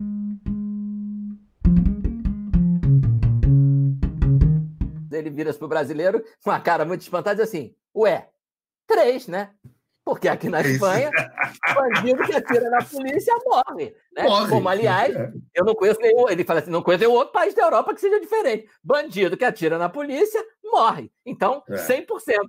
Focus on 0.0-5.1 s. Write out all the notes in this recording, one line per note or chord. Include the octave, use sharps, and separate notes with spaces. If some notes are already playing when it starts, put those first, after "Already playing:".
Already playing: G#3
G#3
F3
A#3
G#3
A#3
G#3
F3
C#3
A#2
A#2
C#3
D#3
C#3
D#3
D#3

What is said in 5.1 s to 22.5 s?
Ele vira-se para o brasileiro com uma cara muito espantada e diz assim: Ué, três, né? Porque aqui na Espanha, bandido que atira na polícia morre. Né? morre. Como, aliás, é. eu não conheço nenhum. Ele fala assim: não conheço nenhum outro país da Europa que seja diferente. Bandido que atira na polícia morre. Então, é. 100%.